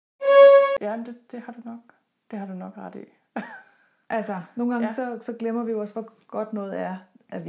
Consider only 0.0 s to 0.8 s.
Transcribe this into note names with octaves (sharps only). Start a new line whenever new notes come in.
C#5